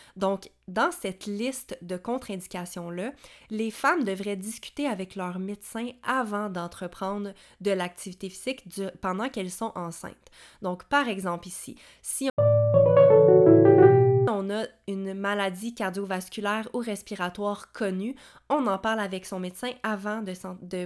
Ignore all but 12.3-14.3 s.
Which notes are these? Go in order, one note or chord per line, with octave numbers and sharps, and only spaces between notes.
A2 D5
E3 C#5
B4
C#5
E3 A4
F#4
A2 E4
G4
F#4
B2 G4